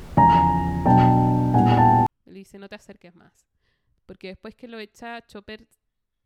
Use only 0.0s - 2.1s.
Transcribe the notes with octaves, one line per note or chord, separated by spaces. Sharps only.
E2 C#3 F3 G#5 A#5
B2 F#3 B3 D4 G5 A5
A#2 G3 B3 E4 F#5 G#5
G#5
G5 A5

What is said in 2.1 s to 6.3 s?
Le dice no te acerques más. Porque después que lo echa, Chopper